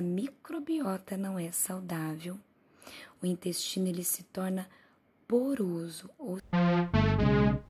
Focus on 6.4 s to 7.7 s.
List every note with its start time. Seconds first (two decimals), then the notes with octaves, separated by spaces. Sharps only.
6.53 F3
6.94 G1 A3
7.18 B1 C#3 G#3